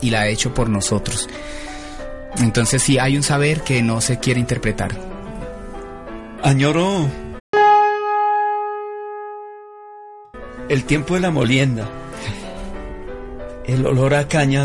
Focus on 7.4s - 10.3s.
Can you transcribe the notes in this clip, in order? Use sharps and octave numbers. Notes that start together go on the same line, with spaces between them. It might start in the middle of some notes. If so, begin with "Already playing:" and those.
G#4 G#5